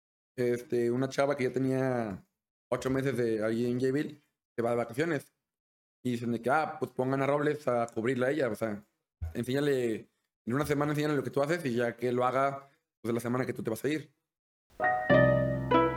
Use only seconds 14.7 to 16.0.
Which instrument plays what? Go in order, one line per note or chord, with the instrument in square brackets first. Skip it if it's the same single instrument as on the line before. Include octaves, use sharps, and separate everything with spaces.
[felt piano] D#5 F#5 A#6
[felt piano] C2 F3 [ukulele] D5 D#5
[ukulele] E4 B4